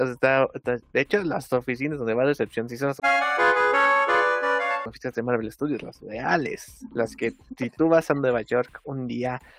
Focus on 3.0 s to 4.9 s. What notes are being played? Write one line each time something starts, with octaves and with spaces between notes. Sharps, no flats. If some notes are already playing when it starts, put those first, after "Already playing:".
C#4 F5 G#5
D5 F#5
F4 G#4 B4
G#4 B4
C#4 A4 C#5
F4 G#4 B4 D5
C#4 B4 D5
C#5 F5
A5